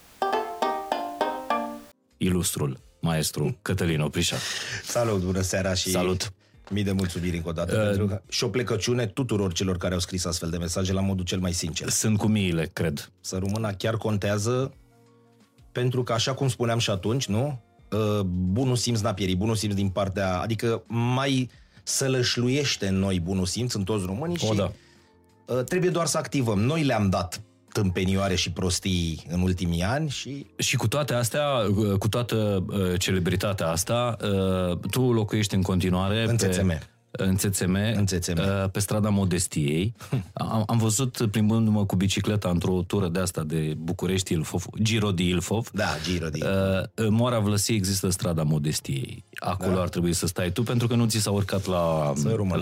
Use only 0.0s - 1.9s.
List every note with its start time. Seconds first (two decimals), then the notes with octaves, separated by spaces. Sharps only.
0.22 G4
0.33 F4 A4
0.62 D#4 G4
0.92 D4 F4
1.21 C4 D#4
1.50 A#3 D4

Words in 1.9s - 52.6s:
ilustrul maestru Cătălin Oprișa. Salut, bună seara și Salut! mii de mulțumiri încă o dată. Uh, pentru că, și o plecăciune tuturor celor care au scris astfel de mesaje la modul cel mai sincer. Sunt cu miile, cred. Să rămână chiar contează pentru că, așa cum spuneam și atunci, nu? Uh, bunul simț n-a pierit, bunul simț din partea... Adică mai sălășluiește în noi bunul simț în toți românii O, și da. uh, trebuie doar să activăm. Noi le-am dat tâmpenioare și prostii în ultimii ani și Și cu toate astea, cu toată uh, celebritatea asta, uh, tu locuiești în continuare În pe, țețeme. În țețeme, În Țețeme. uh, pe strada Modestiei. Am, am văzut plimbându-mă cu bicicleta într-o tură de asta de București-Ilfov, Giro de Ilfov. da, Giro de... Uh, în Moara Vlăsiei există strada Modestiei. Acolo Da. ar trebui să stai tu, pentru că nu ți s-a urcat la, Să rămână.